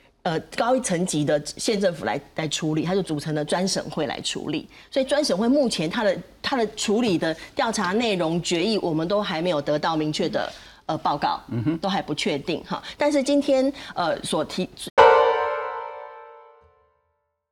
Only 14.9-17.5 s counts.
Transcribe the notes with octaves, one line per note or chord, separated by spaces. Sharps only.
A4 A#4 C5 D5 F#5 B5